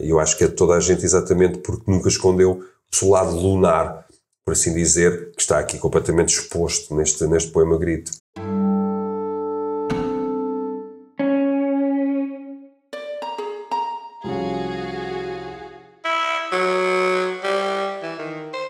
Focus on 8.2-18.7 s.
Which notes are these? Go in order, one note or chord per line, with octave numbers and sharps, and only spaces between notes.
G2 E4 A4
B3 C4
C#4
D5
A#5
G#4
A#5
C2 F3 C#4 F#4 G#4 F5
E4
F#3
G3
E3
D#3
C5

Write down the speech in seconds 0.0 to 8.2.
E eu acho que é de toda a gente exatamente porque nunca escondeu o seu lado lunar, por assim dizer, que está aqui completamente exposto neste, neste poema Grito.